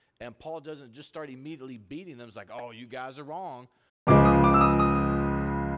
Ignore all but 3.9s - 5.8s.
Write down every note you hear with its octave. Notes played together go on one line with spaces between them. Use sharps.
C#2 C#3 F3 G#3 D6
D#6
D6
E6
D#6
D#6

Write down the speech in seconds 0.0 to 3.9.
And Paul doesn't just start immediately beating them. It's like, oh, you guys are wrong.